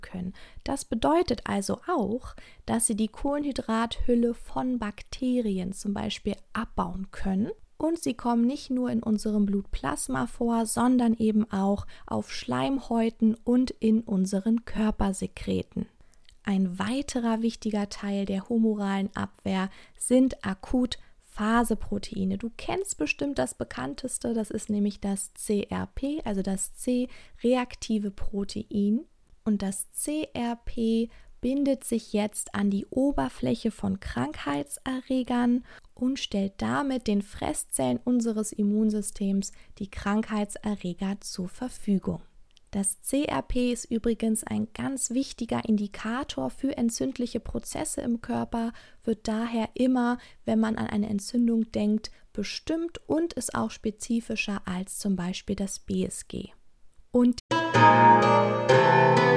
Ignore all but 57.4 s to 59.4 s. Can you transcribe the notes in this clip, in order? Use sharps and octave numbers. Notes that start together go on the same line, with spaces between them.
E4
A#2 F3 G#3 D#4
D4
C3 E3 A3 C4
B3